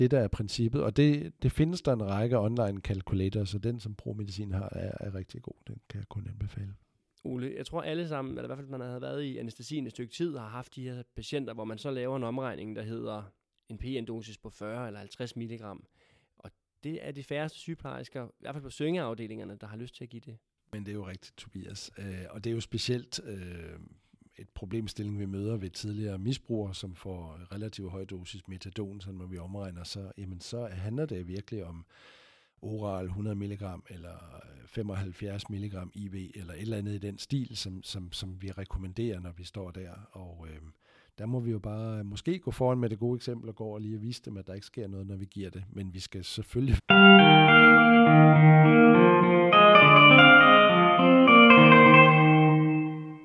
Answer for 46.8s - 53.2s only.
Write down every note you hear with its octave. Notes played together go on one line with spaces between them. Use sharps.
G3 F5
D#3 G5
A#3 F5
A#3
D#3
D#3
A#3
F3
F3
G#3 D#5
D5
D3
D5
C4
F5
G#3 D#5
F3
C4
A#3 D5
C5
D#3
C5
D#3
C5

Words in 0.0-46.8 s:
det, der er princippet, og det, det findes der en række online calculator, så den, som ProMedicin har, er, er rigtig god. Den kan jeg kun anbefale. Ole, jeg tror alle sammen, eller i hvert fald man har været i anestesien et stykke tid, har haft de her patienter, hvor man så laver en omregning, der hedder en PN-dosis på 40 eller 50 mg. Og det er de færreste sygeplejersker, i hvert fald på syngeafdelingerne, der har lyst til at give det. Men det er jo rigtigt, Tobias. Øh, og det er jo specielt øh, et problemstilling, vi møder ved tidligere misbrugere, som får relativt høj dosis metadon, så når vi omregner, så, jamen, så handler det virkelig om oral 100 mg eller 75 mg IV eller et eller andet i den stil, som, som, som vi rekommenderer, når vi står der. Og øh, der må vi jo bare måske gå foran med det gode eksempel og gå og lige og vise dem, at der ikke sker noget, når vi giver det. Men vi skal selvfølgelig